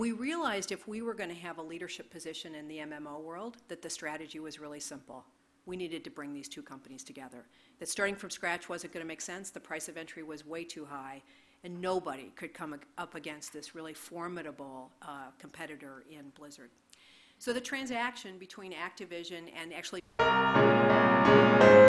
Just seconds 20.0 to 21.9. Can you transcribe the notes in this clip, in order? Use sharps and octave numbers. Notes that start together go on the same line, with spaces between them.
C2 A#4
A#2 G#3 C#4
C2
A#2 G#3 C#4
G#2 C5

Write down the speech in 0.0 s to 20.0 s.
we realized if we were going to have a leadership position in the MMO world, that the strategy was really simple. We needed to bring these two companies together. That starting from scratch wasn't going to make sense. The price of entry was way too high, and nobody could come up against this really formidable uh, competitor in Blizzard. So the transaction between Activision and actually